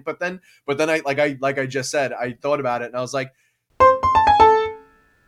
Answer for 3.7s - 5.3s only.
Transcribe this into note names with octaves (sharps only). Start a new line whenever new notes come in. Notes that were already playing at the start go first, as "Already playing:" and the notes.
C5 C6
C6
A5
G#5
A4 A5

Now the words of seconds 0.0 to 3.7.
But then, but then I like I like I just said, I thought about it and I was like,